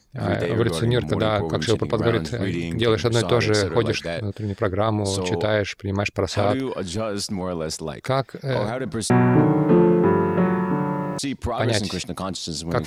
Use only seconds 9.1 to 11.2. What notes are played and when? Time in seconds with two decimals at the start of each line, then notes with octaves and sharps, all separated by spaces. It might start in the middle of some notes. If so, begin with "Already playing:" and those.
Already playing: G2 B2 F#3
9.35 D3 D#3
9.69 F3 A3
10.03 G2
10.37 F#3
10.71 D3